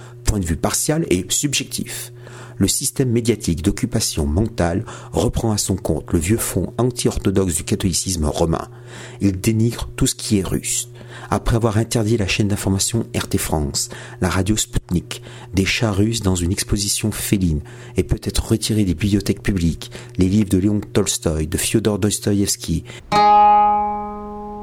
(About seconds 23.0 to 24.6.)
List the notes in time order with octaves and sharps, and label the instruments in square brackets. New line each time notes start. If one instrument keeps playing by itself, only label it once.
[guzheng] G#3 G#4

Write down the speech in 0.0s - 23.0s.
Point de vue partial et subjectif le système médiatique d'occupation mentale reprend à son compte le vieux fond anti-orthodoxe du catholicisme romain. Il dénigre tout ce qui est russe. Après avoir interdit la chaîne d'information RT France, la radio Sputnik, des chats russes dans une exposition féline, et peut-être retiré des bibliothèques publiques les livres de Léon Tolstoï, de Fyodor Dostoïevski